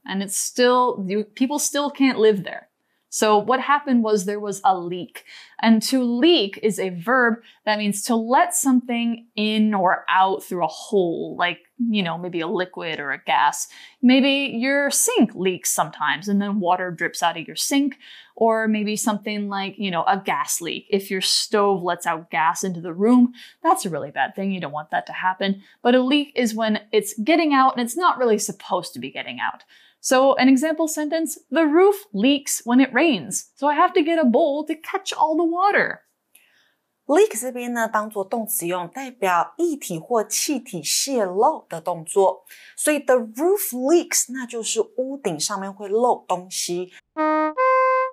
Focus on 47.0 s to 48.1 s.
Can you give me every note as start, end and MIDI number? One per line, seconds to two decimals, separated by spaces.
47.18 47.48 63
47.58 48.07 72